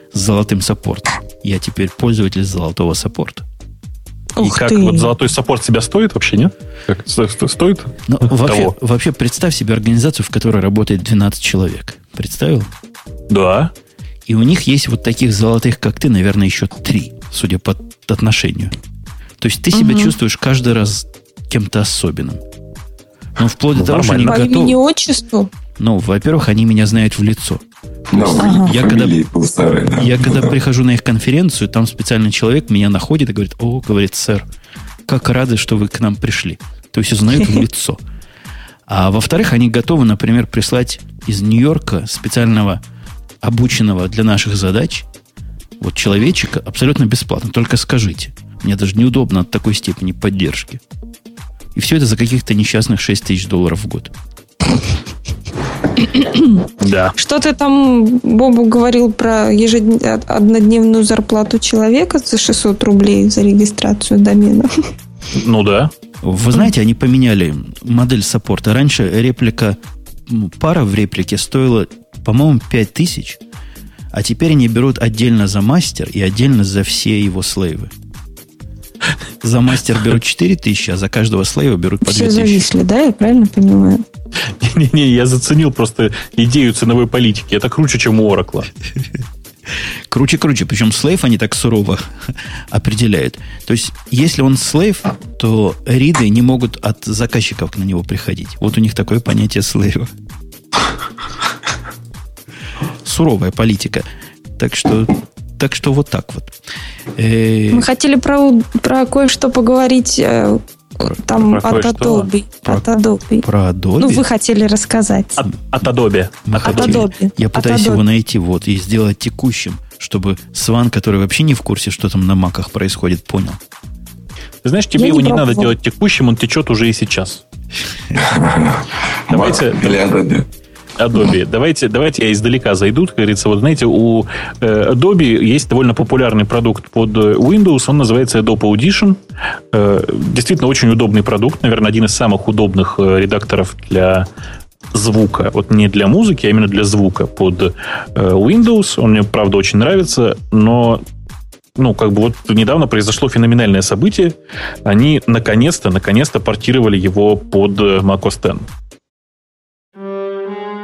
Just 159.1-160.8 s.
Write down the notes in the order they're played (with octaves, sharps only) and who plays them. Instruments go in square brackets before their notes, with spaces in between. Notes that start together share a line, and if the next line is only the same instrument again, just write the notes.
[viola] G3
G#3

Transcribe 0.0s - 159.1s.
золотым саппортом. Я теперь пользователь золотого саппорта. И как ты. вот золотой саппорт себя стоит вообще, нет? Как, стоит? Ну, вообще, вообще представь себе организацию, в которой работает 12 человек. Представил? Да. И у них есть вот таких золотых, как ты, наверное, еще три, судя по отношению. То есть ты угу. себя чувствуешь каждый раз кем-то особенным. Ну, вплоть ну, до того, что они По готовы... имени отчеству? Ну, во-первых, они меня знают в лицо. No, ага. Я когда, старый, да. я когда прихожу на их конференцию, там специальный человек меня находит и говорит, о, говорит, сэр, как рады, что вы к нам пришли. То есть узнают в лицо. А во-вторых, они готовы, например, прислать из Нью-Йорка специального обученного для наших задач, вот человечека, абсолютно бесплатно. Только скажите. Мне даже неудобно от такой степени поддержки. И все это за каких-то несчастных 6 тысяч долларов в год. Да. Что ты там, Бобу, говорил про ежед... однодневную зарплату человека за 600 рублей за регистрацию домена? Ну да. Вы знаете, они поменяли модель саппорта. Раньше реплика, пара в реплике стоила по-моему, 5000, а теперь они берут отдельно за мастер и отдельно за все его слейвы. За мастер берут 4 тысячи, а за каждого слейва берут по 2 Все тысячи. зависли, да? Я правильно понимаю? Не-не, я заценил просто идею ценовой политики. Это круче, чем у Оракла. Круче, круче. Причем слейв они так сурово определяют. То есть, если он слейв, то риды не могут от заказчиков на него приходить. Вот у них такое понятие слейва. Суровая политика. Так что, так что вот так вот. Э, Мы хотели про, про кое-что поговорить э, там про от? Adobe. Про- От Adobe. про Adobe. Ну, вы хотели рассказать. От, от Adobe. Мы От хотели- Adobe. Я От пытаюсь его Adobe. найти вот и сделать текущим, чтобы Сван, который вообще не в курсе, что там на маках происходит, понял. Ты знаешь, тебе Я его не не надо делать текущим, он течет уже и сейчас. Давайте- Adobe. Давайте, давайте я издалека зайду. Как говорится, вот знаете, у э, Adobe есть довольно популярный продукт под э, Windows, он называется Adobe Audition. Э, действительно очень удобный продукт, наверное, один из самых удобных редакторов для звука. Вот не для музыки, а именно для звука под Windows. Он мне, правда, очень нравится, но ну, как бы вот недавно произошло феноменальное событие. Они наконец-то, наконец-то портировали его под э, macOS X.